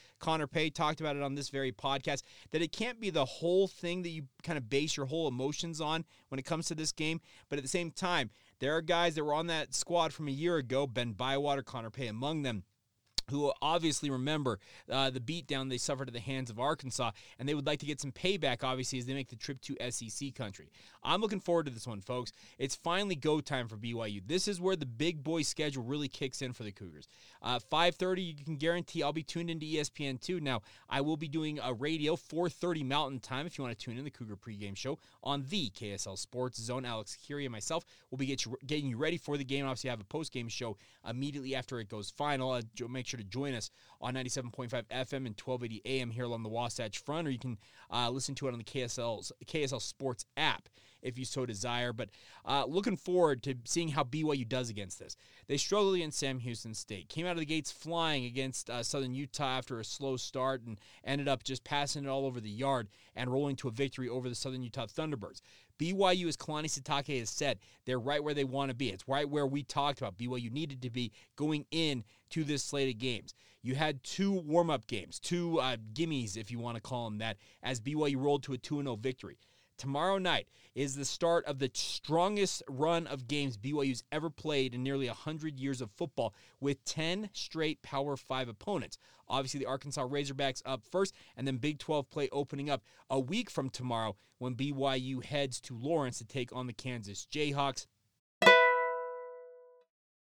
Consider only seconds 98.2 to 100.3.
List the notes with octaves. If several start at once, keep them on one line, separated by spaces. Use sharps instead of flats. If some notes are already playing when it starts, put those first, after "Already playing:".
B4 E5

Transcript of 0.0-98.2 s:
Connor pay talked about it on this very podcast that it can't be the whole thing that you kind of base your whole emotions on when it comes to this game. But at the same time there are guys that were on that squad from a year ago ben bywater connor pay among them who obviously remember uh, the beatdown they suffered at the hands of Arkansas, and they would like to get some payback, obviously, as they make the trip to SEC country. I'm looking forward to this one, folks. It's finally go time for BYU. This is where the big boy schedule really kicks in for the Cougars. Uh, 5:30, you can guarantee I'll be tuned into ESPN2. Now, I will be doing a radio 4:30 Mountain Time if you want to tune in the Cougar pregame show on the KSL Sports Zone. Alex Kirry and myself will be get you, getting you ready for the game. Obviously, I have a postgame show immediately after it goes final. I'll make sure to join us on 97.5 FM and 1280 AM here along the Wasatch Front, or you can uh, listen to it on the KSL's KSL Sports app if you so desire. But uh, looking forward to seeing how BYU does against this. They struggled against Sam Houston State, came out of the gates flying against uh, Southern Utah after a slow start, and ended up just passing it all over the yard and rolling to a victory over the Southern Utah Thunderbirds. BYU, as Kalani Sitake has said, they're right where they want to be. It's right where we talked about BYU needed to be going in to this slate of games. You had two warm up games, two uh, gimmies, if you want to call them that, as BYU rolled to a 2 0 victory. Tomorrow night is the start of the strongest run of games BYU's ever played in nearly 100 years of football with 10 straight Power 5 opponents. Obviously, the Arkansas Razorbacks up first, and then Big 12 play opening up a week from tomorrow when BYU heads to Lawrence to take on the Kansas Jayhawks.